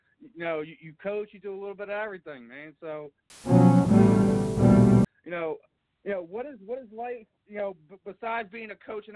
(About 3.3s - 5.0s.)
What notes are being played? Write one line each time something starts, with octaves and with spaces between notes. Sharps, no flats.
B2 F3 F#3 C#4
A1 B2 D3 G3 A3
A#1 D#2 B2 F3 G3 A3